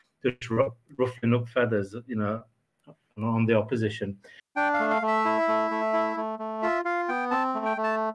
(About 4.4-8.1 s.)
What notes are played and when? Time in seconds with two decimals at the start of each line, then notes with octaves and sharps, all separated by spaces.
4.56 D4 G5
4.74 F5
4.80 A3
4.91 F5
5.02 A3
5.07 E5
5.25 E4
5.48 A3
5.71 A3
5.93 E4
6.17 A3
6.39 A3
6.62 F4 E5
6.85 F4 F5
7.09 B3 G5
7.31 C4 A5
7.55 A3
7.65 G5
7.77 A3
7.83 A5